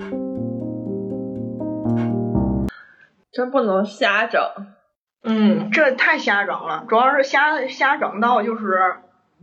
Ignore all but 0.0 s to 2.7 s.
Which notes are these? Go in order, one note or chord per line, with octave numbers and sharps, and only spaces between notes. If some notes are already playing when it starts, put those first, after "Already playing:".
Already playing: G3
C4
A#2
D#4
G3
C4
A#2
D#4
A#2
G3
C2